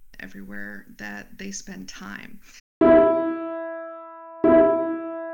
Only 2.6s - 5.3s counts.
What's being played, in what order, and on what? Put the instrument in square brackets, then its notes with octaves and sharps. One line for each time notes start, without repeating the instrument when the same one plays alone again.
[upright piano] E4
E4